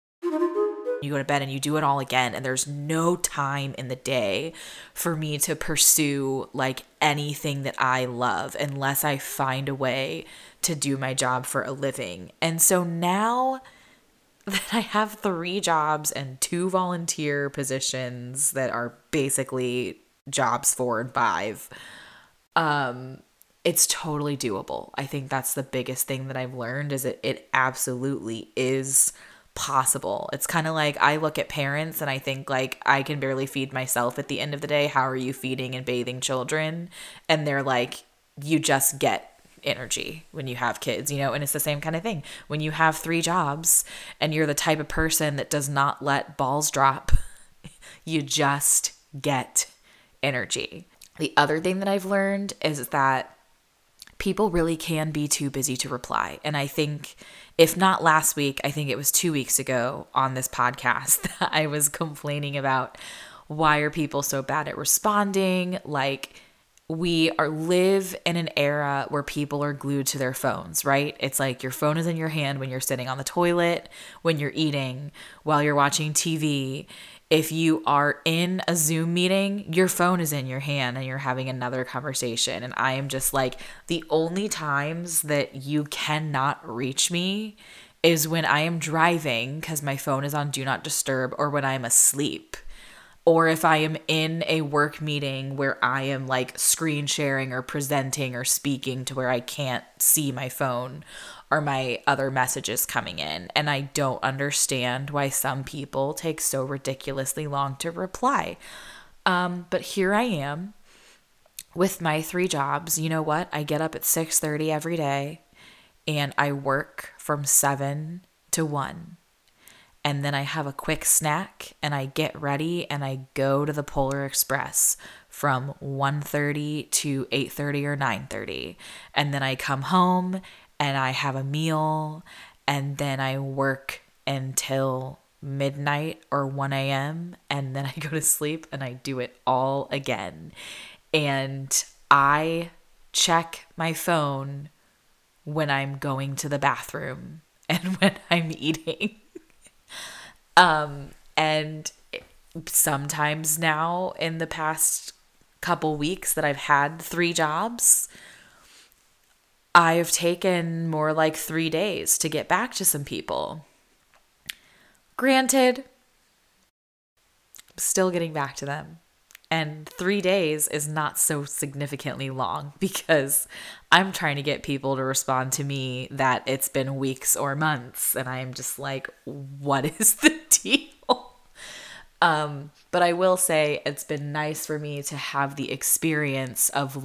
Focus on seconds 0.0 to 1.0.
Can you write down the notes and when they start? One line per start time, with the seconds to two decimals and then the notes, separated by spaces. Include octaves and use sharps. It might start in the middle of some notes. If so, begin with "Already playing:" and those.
0.23 F4
0.31 D#4
0.39 F4
0.55 G#4
0.86 B4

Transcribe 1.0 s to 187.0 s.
you go to bed and you do it all again and there's no time in the day for me to pursue like anything that I love unless I find a way to do my job for a living. And so now that I have three jobs and two volunteer positions that are basically jobs four and five. Um, it's totally doable. I think that's the biggest thing that I've learned is it it absolutely is possible. It's kind of like I look at parents and I think like I can barely feed myself at the end of the day. How are you feeding and bathing children? And they're like you just get energy when you have kids, you know, and it's the same kind of thing. When you have three jobs and you're the type of person that does not let balls drop, you just get energy. The other thing that I've learned is that people really can be too busy to reply. And I think, if not last week, I think it was two weeks ago on this podcast that I was complaining about why are people so bad at responding? Like, we are live in an era where people are glued to their phones, right? It's like your phone is in your hand when you're sitting on the toilet, when you're eating, while you're watching TV. If you are in a Zoom meeting, your phone is in your hand and you're having another conversation. And I am just like, the only times that you cannot reach me is when I am driving because my phone is on Do Not Disturb or when I'm asleep or if I am in a work meeting where I am like screen sharing or presenting or speaking to where I can't see my phone or my other messages coming in. And I don't understand why some people take so ridiculously long to reply. Um, but here I am with my three jobs. You know what? I get up at 6:30 every day and I work from 7 to 1 and then I have a quick snack and I get ready and I go to the Polar Express from 1:30 to 8:30 or 9:30 and then I come home and I have a meal and then I work until midnight or 1 a.m. and then I go to sleep and I do it all again. And I check my phone when I'm going to the bathroom and when I'm eating. Um, and sometimes now in the past couple weeks that I've had three jobs, I've taken more like three days to get back to some people. Granted, still getting back to them. And three days is not so significantly long because I'm trying to get people to respond to me that it's been weeks or months. And I'm just like, what is deal? Um, but I will say it's been nice for me to have the experience of